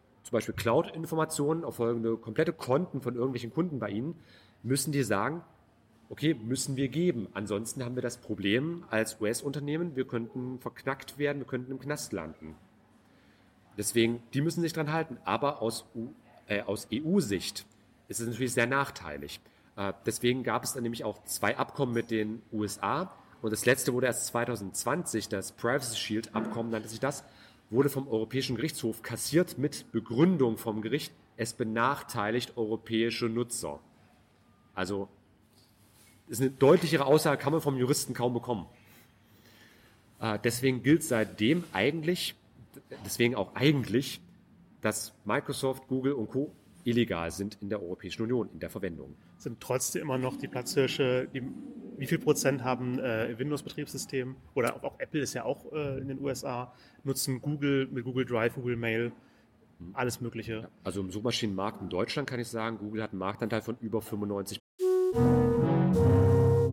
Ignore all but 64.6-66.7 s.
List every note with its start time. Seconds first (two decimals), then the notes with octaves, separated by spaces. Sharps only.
64.80 F#4
65.14 F1 B3 A#4
65.59 C#3 E3 F#3
65.94 E2 G2 C3 A#4